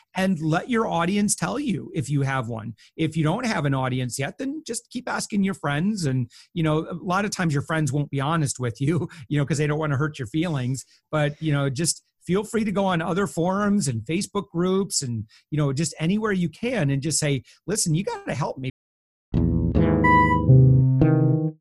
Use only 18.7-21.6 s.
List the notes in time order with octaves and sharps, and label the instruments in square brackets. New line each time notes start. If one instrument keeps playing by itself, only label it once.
[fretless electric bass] A#1 E2
D#2 G#2 E3
[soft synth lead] B5
C3
[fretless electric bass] D#3 E3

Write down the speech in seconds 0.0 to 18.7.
And let your audience tell you if you have one. If you don't have an audience yet then just keep asking your friends. And you know a lot of times your friends won't be honest with you you know because they don't want to hurt your feelings. But you know just feel free to go on other forums and facebook groups and you know just anywhere you can and just say listen you got to help me